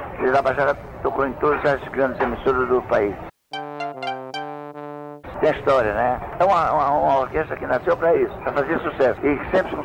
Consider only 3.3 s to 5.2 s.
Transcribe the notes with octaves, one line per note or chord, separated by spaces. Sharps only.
D3 G5
F5
C3
F5
G5
D3 G5
D3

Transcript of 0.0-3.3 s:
E a Tabajara tocou em todas as grandes emissoras do país.